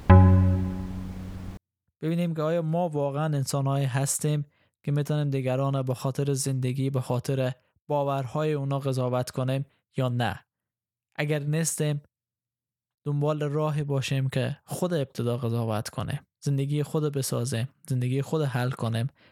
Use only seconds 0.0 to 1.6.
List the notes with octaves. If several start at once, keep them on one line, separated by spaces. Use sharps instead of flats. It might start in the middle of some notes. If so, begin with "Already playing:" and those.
F#2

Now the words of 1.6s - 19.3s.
ببینیم که آیا ما واقعا انسانهایی هستیم که می‌تونیم دیگران به خاطر زندگی به خاطر باورهای اونا قضاوت کنیم یا نه؟ اگر نیستیم دنبال راهی باشیم که خود ابتدا قضاوت کنیم زندگی خود بسازیم زندگی خود حل کنیم